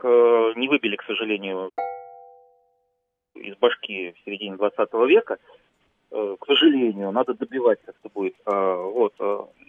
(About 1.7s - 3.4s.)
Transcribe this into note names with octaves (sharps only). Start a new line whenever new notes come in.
B4 F5 G5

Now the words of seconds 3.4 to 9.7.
из башки в середине 20 века, к сожалению, надо добивать как-то будет. Э, вот, э.